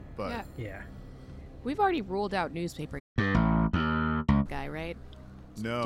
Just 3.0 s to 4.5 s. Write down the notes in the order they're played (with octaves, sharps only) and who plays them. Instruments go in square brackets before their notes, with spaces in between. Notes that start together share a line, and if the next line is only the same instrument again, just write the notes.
[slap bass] G2
A1
D#2
C#2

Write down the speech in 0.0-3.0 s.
But Yeah. Yeah. We've already ruled out newspaper